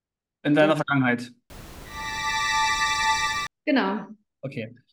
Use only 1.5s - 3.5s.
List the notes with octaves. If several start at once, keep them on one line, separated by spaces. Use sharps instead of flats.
A5 D6 A#6 B6